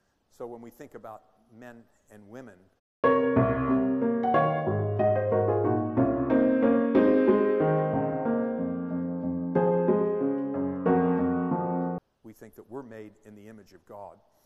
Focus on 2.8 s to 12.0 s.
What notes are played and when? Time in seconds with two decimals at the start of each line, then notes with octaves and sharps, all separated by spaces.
3.04 C3 A#4 C#5
3.36 C2
3.69 C3
4.02 A#3
4.23 F#5
4.34 D#3 C#5 F5
4.67 G#2
4.99 G#2 D#5 F#5
5.15 C5 D#5
5.32 G#2 F#4 A#4
5.48 F4 G#4
5.64 A#2 D#4 F#4
5.97 C2 C#4 F4
6.30 A#3 C4 D#4
6.62 A#3 C#4
6.95 G#3 C4 D#4
7.28 G#3
7.60 D#3
7.93 C#2
8.25 A#3
8.58 F2
8.90 F2
9.23 F2
9.55 F3 G#4 C5
9.88 G#3
10.21 C#3
10.54 F#2
10.86 F2 F#4 A#4
11.19 F2
11.51 F3